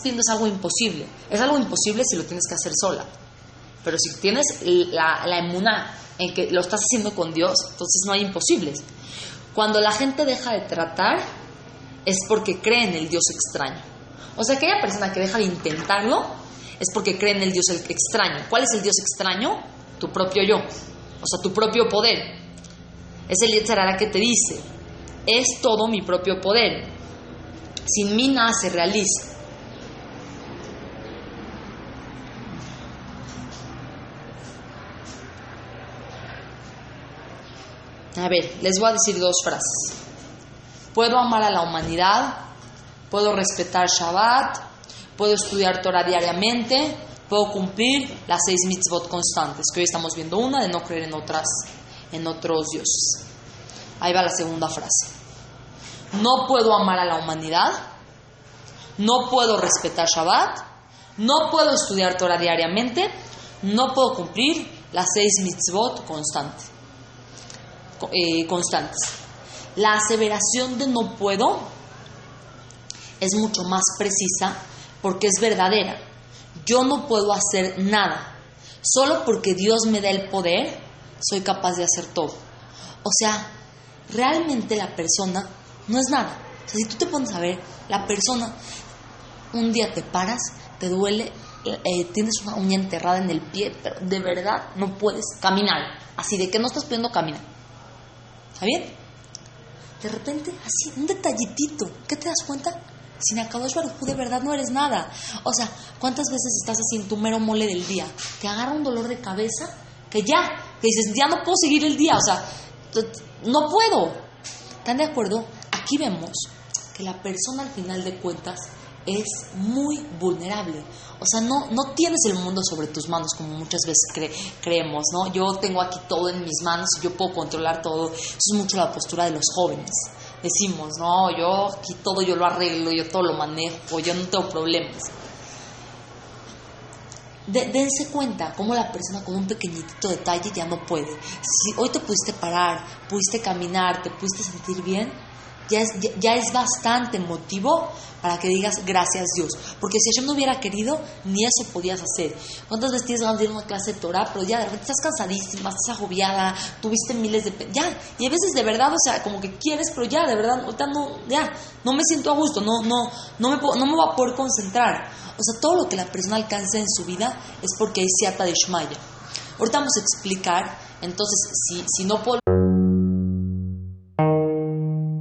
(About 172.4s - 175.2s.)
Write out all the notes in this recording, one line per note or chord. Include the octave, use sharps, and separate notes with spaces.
F#2
D#3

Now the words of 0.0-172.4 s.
pidiendo es algo imposible. Es algo imposible si lo tienes que hacer sola. Pero si tienes la, la en que lo estás haciendo con Dios, entonces no hay imposibles. Cuando la gente deja de tratar, es porque cree en el Dios extraño. O sea, aquella persona que deja de intentarlo es porque cree en el Dios extraño. ¿Cuál es el Dios extraño? Tu propio yo. O sea, tu propio poder. Es el Yetzarara que te dice, es todo mi propio poder. Sin mí nada se realiza. A ver, les voy a decir dos frases. Puedo amar a la humanidad, puedo respetar Shabbat, puedo estudiar Torah diariamente, puedo cumplir las seis mitzvot constantes, que hoy estamos viendo una de no creer en otras, en otros dioses. Ahí va la segunda frase. No puedo amar a la humanidad, no puedo respetar Shabbat, no puedo estudiar Torah diariamente, no puedo cumplir las seis mitzvot constantes. Eh, constantes. La aseveración de no puedo es mucho más precisa porque es verdadera. Yo no puedo hacer nada. Solo porque Dios me da el poder, soy capaz de hacer todo. O sea, realmente la persona no es nada. O sea, si tú te pones a ver, la persona, un día te paras, te duele, eh, tienes una uña enterrada en el pie, pero de verdad no puedes caminar. Así de que no estás pudiendo caminar. ¿Está bien? De repente, así, un detallitito, ¿qué te das cuenta? Sin Akadosh Baruj de verdad no eres nada. O sea, ¿cuántas veces estás así en tu mero mole del día? Te agarra un dolor de cabeza que ya, que dices, ya no puedo seguir el día, o sea, no puedo. ¿Están de acuerdo? Aquí vemos que la persona al final de cuentas es muy vulnerable. O sea, no, no tienes el mundo sobre tus manos como muchas veces cre creemos, ¿no? Yo tengo aquí todo en mis manos y yo puedo controlar todo. Eso es mucho la postura de los jóvenes. Decimos, no, yo aquí todo yo lo arreglo, yo todo lo manejo, yo no tengo problemas. De, dense cuenta cómo la persona con un pequeñito detalle ya no puede. Si hoy te pudiste parar, pudiste caminar, te pudiste sentir bien, ya es, ya, ya es bastante motivo para que digas gracias Dios. Porque si Hashem no hubiera querido, ni eso podías hacer. ¿Cuántas veces tienes ganas de a una clase de Torah, pero ya de repente estás cansadísima, estás agobiada, tuviste miles de... Ya, y a veces de verdad, o sea, como que quieres, pero ya, de verdad, ahorita no, ya, no me siento a gusto, no, no, no me, puedo, no me voy a poder concentrar. O sea, todo lo que la persona alcanza en su vida es porque hay siata de Shmaya. Ahorita vamos a explicar, entonces, si, si no puedo